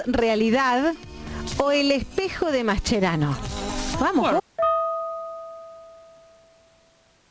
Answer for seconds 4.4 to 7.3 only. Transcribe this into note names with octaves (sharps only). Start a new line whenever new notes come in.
E5 D#6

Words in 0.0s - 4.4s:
Realidad o El espejo de Mascherano. Vamos, Bueno,